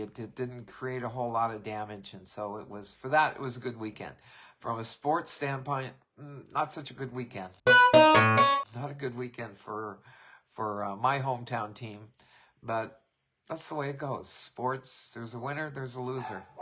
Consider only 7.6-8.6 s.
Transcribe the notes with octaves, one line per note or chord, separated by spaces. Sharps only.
B4
D#4
A2
C#4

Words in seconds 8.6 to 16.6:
Not a good weekend for for uh, my hometown team, but that's the way it goes. Sports, there's a winner, there's a loser.